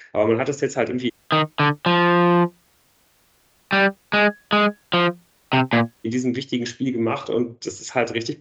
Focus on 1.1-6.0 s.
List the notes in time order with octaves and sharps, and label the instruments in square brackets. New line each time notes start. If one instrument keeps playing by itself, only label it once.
[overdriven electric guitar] D#3
D3
F3
G3
G#3
G#3
F3
C3
A#2